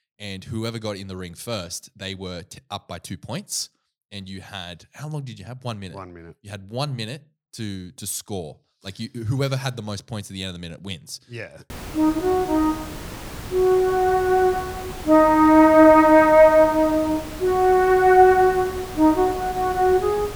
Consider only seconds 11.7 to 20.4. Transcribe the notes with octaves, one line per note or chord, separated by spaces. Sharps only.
D#4
D#4
F#4
D#4
F#4
D#4
F#4
D#4
F#4
F#4
F#4
F#4
G#4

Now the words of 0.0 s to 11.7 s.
And whoever got in the ring first, they were t- up by two points. And you had, how long did you have? One minute. One minute. You had one minute to to score. Like you, whoever had the most points at the end of the minute wins. Yeah.